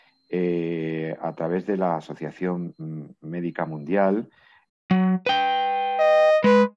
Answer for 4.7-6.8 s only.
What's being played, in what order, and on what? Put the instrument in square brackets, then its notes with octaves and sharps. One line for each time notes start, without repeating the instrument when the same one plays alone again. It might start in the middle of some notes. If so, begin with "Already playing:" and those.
[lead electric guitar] F#3
B4 G5
[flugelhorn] D#5
[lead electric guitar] G#3 [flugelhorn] B4